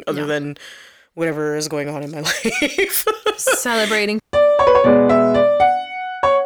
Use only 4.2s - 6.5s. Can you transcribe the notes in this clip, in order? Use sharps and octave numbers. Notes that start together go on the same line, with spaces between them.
D5
C#5
B4
C#5
B2 G#3 B3 D5
E5
D5
F#5
C#5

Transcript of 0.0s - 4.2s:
other than whatever is going on in my life. Celebrating